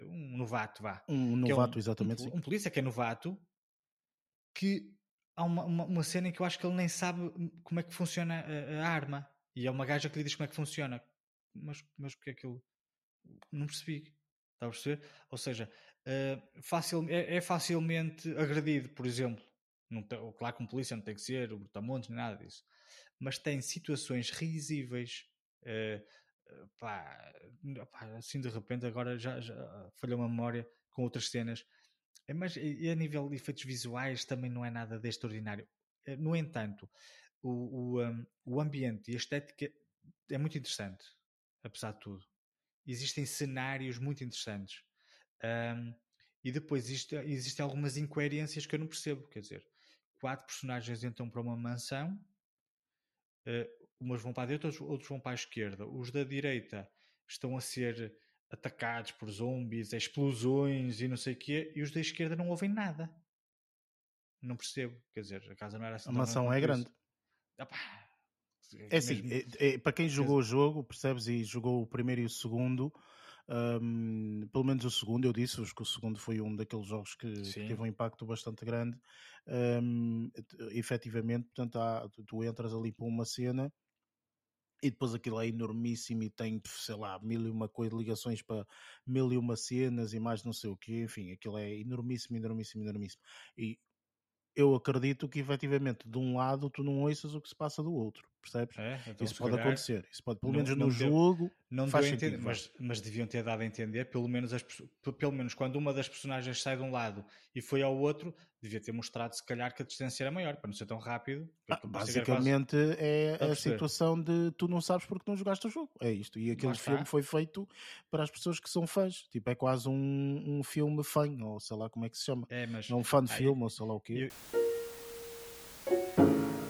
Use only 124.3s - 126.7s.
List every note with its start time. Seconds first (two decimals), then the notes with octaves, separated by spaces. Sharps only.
124.53 A#4
125.87 F#4 C#5
126.17 G#1 C#3 E3 A3 C#4 F5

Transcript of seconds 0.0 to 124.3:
Um novato, vá. Um novato, é um, exatamente. Um, um, polícia que é novato, que há uma, uma, uma, cena em que eu acho que ele nem sabe como é que funciona a, a, arma. E é uma gaja que lhe diz como é que funciona. Mas, mas o que é ele. Não percebi. Está a perceber? Ou seja, uh, facil, é, é, facilmente agredido, por exemplo. Não tem, claro que um polícia não tem que ser o brutamontes nem nada disso. Mas tem situações risíveis. Uh, pá, pá, assim de repente agora já, já falhou a memória com outras cenas. Mas a nível de efeitos visuais também não é nada de extraordinário. Eh, no entanto, o, o, um, o ambiente e a estética é muito interessante, apesar de tudo existem cenários muito interessantes. Um, e depois existe, existem algumas incoerências que eu não percebo. Quer dizer, quatro personagens entram para uma mansão, uh, umas vão para a direita, outros, outros vão para a esquerda. Os da direita estão a ser atacados por zombies, explosões e não sei o quê, e os da esquerda não ouvem nada. Não percebo. Quer dizer, a casa não era assim. A mansão é grande. Ah, pá, é assim, é, é, para quem jogou o jogo, percebes, e jogou o primeiro e o segundo, um, pelo menos o segundo, eu disse que o segundo foi um daqueles jogos que, que teve um impacto bastante grande. Um, efetivamente, portanto, há, tu entras ali para uma cena e depois aquilo é enormíssimo e tem, sei lá, mil e uma coisa, ligações para mil e uma cenas e mais não sei o que, enfim, aquilo é enormíssimo, enormíssimo, enormíssimo. E eu acredito que efetivamente de um lado tu não ouças o que se passa do outro, percebes? É, então, isso pode calhar, acontecer, isso pode, pelo não, menos não no jogo, não faz sentido, entender, mas, mas, deviam ter dado a entender, pelo menos, as, pelo menos quando uma das personagens sai de um lado e foi ao outro, devia ter mostrado se calhar que a distância era maior, para não ser tão rápido. Ah, basicamente é a, a situação de tu não sabes porque não jogaste o jogo, é isto, e aquele filme foi feito para as pessoas que são fãs, tipo é quase um, um filme fã, ou sei lá como é que se chama, é, mas, é um fã de filme, ou sei lá o quê.